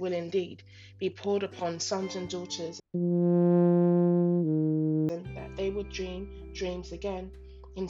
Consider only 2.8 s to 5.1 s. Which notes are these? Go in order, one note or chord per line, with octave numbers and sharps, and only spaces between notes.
F3
D#3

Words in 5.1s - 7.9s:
and that they would dream dreams again, in